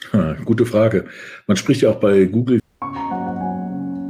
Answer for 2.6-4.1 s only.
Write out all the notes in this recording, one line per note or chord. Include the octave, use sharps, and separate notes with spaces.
C#3 C#6
A#5
F#3 F#5
F#5
F#3 G#5
C#3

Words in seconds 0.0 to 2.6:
gute Frage. Man spricht ja auch bei Google,